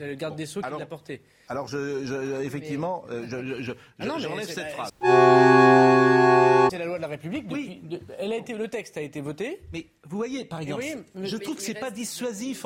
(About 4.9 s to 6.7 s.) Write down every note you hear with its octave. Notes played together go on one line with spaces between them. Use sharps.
C3 F#4 G#5 A5